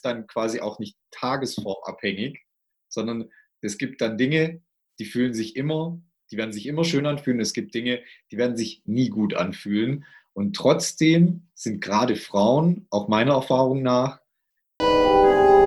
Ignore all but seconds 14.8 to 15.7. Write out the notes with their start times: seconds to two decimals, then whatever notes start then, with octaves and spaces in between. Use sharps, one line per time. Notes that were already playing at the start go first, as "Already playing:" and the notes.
Already playing: G#2 D#3 D4 B4
14.96 G3 B3
15.23 C3 G#4
15.51 G3 B3